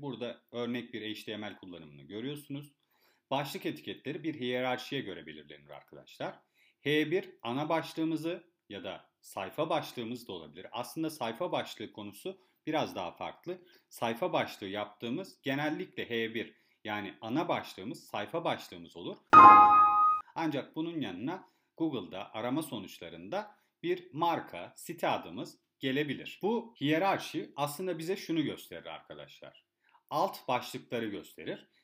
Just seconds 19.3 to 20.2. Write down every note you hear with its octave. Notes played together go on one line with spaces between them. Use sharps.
D#6
C6
G#5